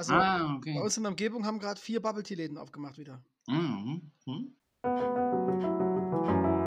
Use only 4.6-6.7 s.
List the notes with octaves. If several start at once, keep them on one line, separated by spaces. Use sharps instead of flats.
B3
B3
B3
F#3
F#3
E4
F#3
F#3
E3
F#2
E4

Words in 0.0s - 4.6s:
Also ah, bei okay. uns in der Umgebung haben gerade vier Bubble Tea Läden aufgemacht wieder. Mhm. mhm.